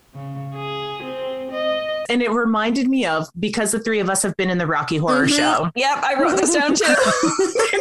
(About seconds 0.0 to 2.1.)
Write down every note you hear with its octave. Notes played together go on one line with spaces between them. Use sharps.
C#3
G#4
C4
D#5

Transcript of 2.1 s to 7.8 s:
And it reminded me of because the three of us have been in the Rocky Horror Mhm. Show. Yep, I wrote this down too.